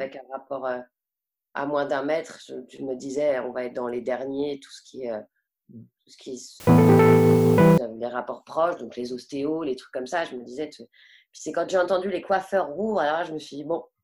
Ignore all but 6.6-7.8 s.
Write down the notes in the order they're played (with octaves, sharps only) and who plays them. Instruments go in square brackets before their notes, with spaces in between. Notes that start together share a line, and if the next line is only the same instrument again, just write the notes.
[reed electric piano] A2 E3 B3 B4
A4
G4
A4
E3 G3 B4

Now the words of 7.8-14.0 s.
les rapports proches, donc les ostéos, les trucs comme ça. Je me disais, puis c'est quand j'ai entendu les coiffeurs rouvrent, alors là, je me suis dit, bon,